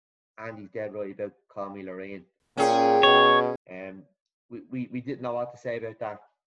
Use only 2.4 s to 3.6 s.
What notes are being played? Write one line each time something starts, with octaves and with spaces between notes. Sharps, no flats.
A#2 C#4 G#4 G5
B2 C#5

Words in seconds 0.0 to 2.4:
Andy's dead right about Call Lorraine.